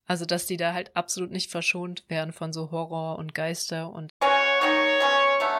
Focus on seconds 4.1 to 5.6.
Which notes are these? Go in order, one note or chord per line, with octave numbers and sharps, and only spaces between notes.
G#3 C#4 F#4 C#5
D#3 F#3 A#3 D#4 C#5
B2 G#3 C#4
D3 F#3 A3